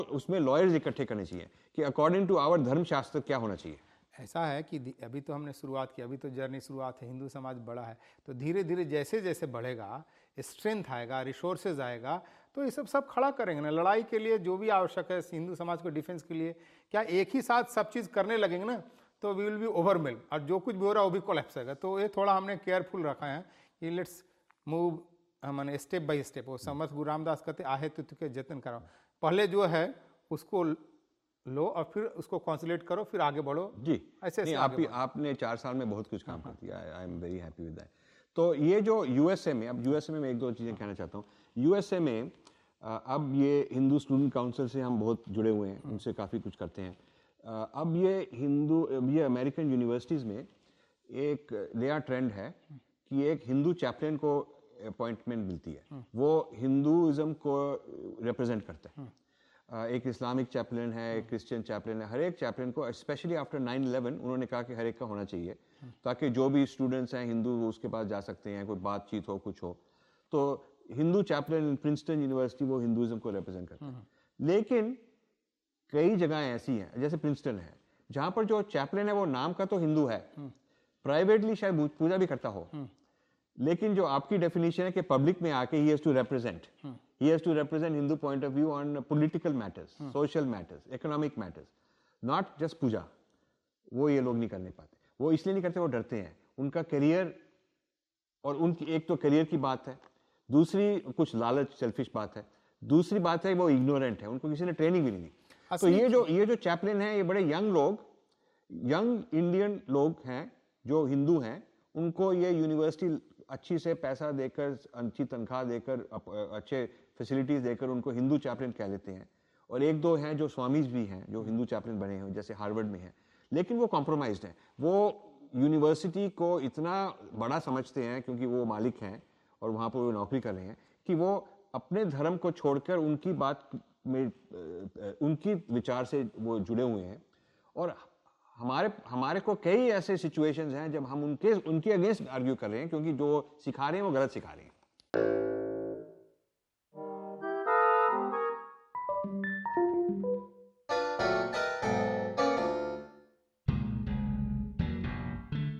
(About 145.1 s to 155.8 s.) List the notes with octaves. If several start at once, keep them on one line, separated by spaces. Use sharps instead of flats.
A1
D#3 G3
E4 G4 G6
A4 B4 F5 A#5 D#6 E6
G#3 B3 C4 G4
A#4 G#5 A#5 C#6 D#6
B5
D5
G3
A6
A#5
F4
F4
G3
B4
D4 F4 B4
A#2 F#3 A3 C4 F4 F#4
A#4 B4 D#5 E5 G5 A5
B1 G#2 A4 E5 G5
A#3 B3 C#4 D5
D2 F4
C2 A#2 D#3 G#3
F#1 C2 G#3
E2 E3 F#3 A#3
F1 A#1 G2 B2
D3 A3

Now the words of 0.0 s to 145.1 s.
उसमें लॉयर्स इकट्ठे करने चाहिए कि अकॉर्डिंग टू आवर धर्म शास्त्र क्या होना चाहिए। ऐसा है कि अभी तो हमने शुरुआत की अभी तो जर्नी शुरुआत है हिंदू समाज बड़ा है तो धीरे धीरे जैसे जैसे बढ़ेगा स्ट्रेंथ आएगा रिसोर्सेज आएगा तो ये सब सब खड़ा करेंगे ना। लड़ाई के लिए जो भी आवश्यक है हिंदू समाज को डिफेंस के लिए क्या एक ही साथ सब चीज़ करने लगेंगे ना तो वी विल बी ओवरमेल और जो कुछ भी हो रहा है वो भी कोलेप्स आएगा। तो ये थोड़ा हमने केयरफुल रखा है कि लेट्स मूव मैंने स्टेप बाय स्टेप वो समर्थ गुरु रामदास कहते आहे तो तुके जतन करो पहले जो है उसको लो और फिर उसको कॉन्सुलेट करो फिर आगे बढ़ो। जी। ऐसे नहीं, आप आपने चार साल में बहुत कुछ काम कर दिया I am very happy with that तो ये जो यूएसए में अब यूएसए में मैं एक दो चीज़ें कहना चाहता हूँ। यूएसए में अब ये हिंदू स्टूडेंट काउंसिल से हम बहुत जुड़े हुए हैं। उनसे काफ़ी कुछ करते हैं। अब ये हिंदू ये अमेरिकन यूनिवर्सिटीज़ में एक नया ट्रेंड है कि एक हिंदू चैप्टन को अपॉइंटमेंट मिलती है। वो हिंदुज़म को रिप्रेजेंट करता है। एक इस्लामिक चैपलिन है एक क्रिश्चियन चैपलिन है हर एक चैपलिन को स्पेशली आफ्टर नाइन इलेवन उन्होंने कहा कि हर एक का होना चाहिए। ताकि जो भी स्टूडेंट्स हैं हिंदू उसके पास जा सकते हैं कोई बातचीत हो कुछ हो। तो हिंदू चैपलिन प्रिंसटन यूनिवर्सिटी वो हिंदुज़म को रिप्रेजेंट करते हैं। लेकिन कई जगह ऐसी हैं जैसे प्रिंसटन है जहाँ पर जो चैपलिन है वो नाम का तो हिंदू है। प्राइवेटली शायद पूजा भी करता हो। लेकिन जो आपकी डेफिनेशन है कि पब्लिक में आके he has to represent he has to represent Hindu point of view on political matters social matters economic matters not just puja वो ये लोग नहीं करने पाते। वो इसलिए नहीं करते वो डरते हैं। उनका करियर और उनकी एक तो करियर की बात है। दूसरी कुछ लालच सेल्फिश बात है। दूसरी बात है वो इग्नोरेंट है। उनको किसी ने ट्रेनिंग भी नहीं दी। तो ये जो ये जो चैपलिन है ये बड़े यंग लोग यंग इंडियन लोग हैं जो हिंदू हैं उनको ये यूनिवर्सिटी अच्छी से पैसा देकर, अच्छी तनख्वाह देकर अच्छे फैसिलिटीज़ देकर उनको हिंदू चैपलिन कह लेते हैं। और एक दो हैं जो स्वामीज भी हैं, जो हिंदू चैपलिन बने हैं, जैसे हार्वर्ड में हैं। लेकिन वो कॉम्प्रोमाइज हैं। वो यूनिवर्सिटी को इतना बड़ा समझते हैं, क्योंकि वो मालिक हैं और वहाँ पर वो नौकरी कर रहे हैं, कि वो अपने धर्म को छोड़कर उनकी बात में उनकी विचार से वो जुड़े हुए हैं। और हमारे हमारे को कई ऐसे सिचुएशंस हैं जब हम उनके उनके अगेंस्ट आर्ग्यू कर रहे हैं क्योंकि जो सिखा रहे हैं वो गलत सिखा रहे हैं।